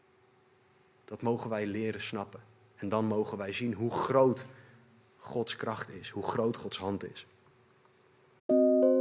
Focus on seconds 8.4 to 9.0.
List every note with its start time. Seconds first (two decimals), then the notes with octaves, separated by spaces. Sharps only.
8.49 C4 F#4 D#5
8.83 C5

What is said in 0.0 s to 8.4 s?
Dat mogen wij leren snappen. En dan mogen wij zien hoe groot Gods kracht is, hoe groot Gods hand is.